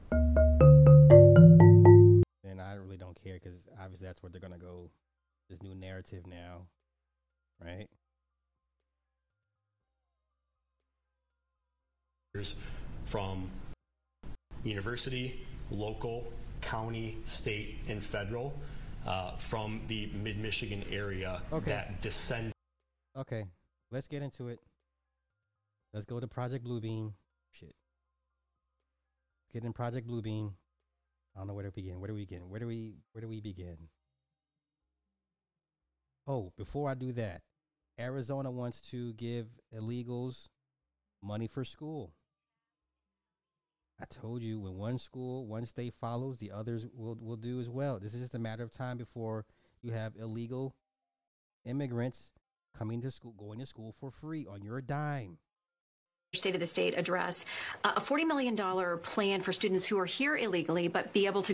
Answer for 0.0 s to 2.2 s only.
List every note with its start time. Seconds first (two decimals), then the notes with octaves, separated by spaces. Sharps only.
0.12 D2
0.36 D2
0.61 D3
0.86 D3
1.10 G#2 D5
1.36 E3
1.61 G#2
1.85 G#2